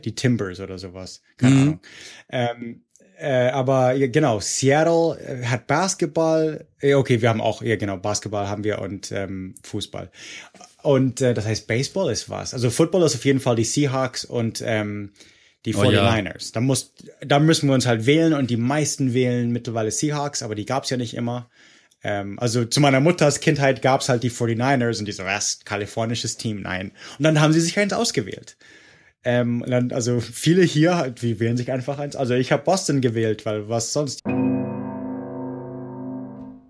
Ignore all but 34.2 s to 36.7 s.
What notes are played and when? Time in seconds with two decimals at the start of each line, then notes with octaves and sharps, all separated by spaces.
34.25 G#1 C3 B3 C4 D#7